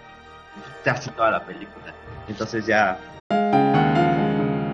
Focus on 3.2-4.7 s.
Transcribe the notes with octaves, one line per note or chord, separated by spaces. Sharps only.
G#3 F5
C#3 G5
D#2 F#5
F3 F5
G#3
C#3